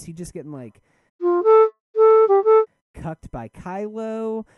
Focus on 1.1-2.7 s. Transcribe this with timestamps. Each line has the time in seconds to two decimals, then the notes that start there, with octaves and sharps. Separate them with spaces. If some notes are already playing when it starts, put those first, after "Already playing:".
1.21 F4
1.43 A4
1.96 A4
2.28 G4
2.44 A4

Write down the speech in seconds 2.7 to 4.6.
cucked by Kylo?